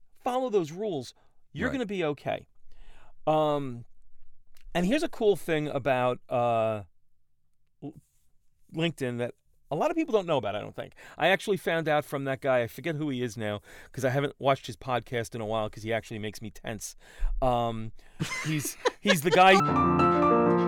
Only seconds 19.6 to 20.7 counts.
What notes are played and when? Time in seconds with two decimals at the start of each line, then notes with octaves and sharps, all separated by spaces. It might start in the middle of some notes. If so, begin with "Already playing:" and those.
Already playing: D3 E6
19.68 F2
19.76 D6
19.84 F3
19.99 F3 E6
20.14 D4
20.22 D6
20.30 A#3
20.46 F3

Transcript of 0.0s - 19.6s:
follow those rules. You're Right. going to be okay. Um, and here's a cool thing about uh, LinkedIn that a lot of people don't know about. I don't think. I actually found out from that guy. I forget who he is now because I haven't watched his podcast in a while because he actually makes me tense. Um, he's he's the guy.